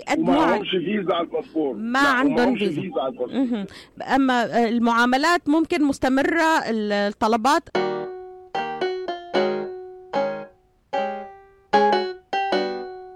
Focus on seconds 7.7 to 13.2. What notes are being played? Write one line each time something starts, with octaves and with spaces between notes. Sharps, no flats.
D#3 G3 A#3 F#4
D#3 G3 A#3 G4
F#4
F4
D#3 G#3 C#4 F#4
D#3 G#3 C#4
G#3 C#4 G4
G#3 C#4 G#4
F#4
G4
G3 B3 D4 F#4